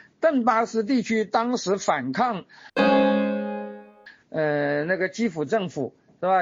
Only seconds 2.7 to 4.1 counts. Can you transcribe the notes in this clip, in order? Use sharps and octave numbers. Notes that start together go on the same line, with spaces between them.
G#3 C#4 C5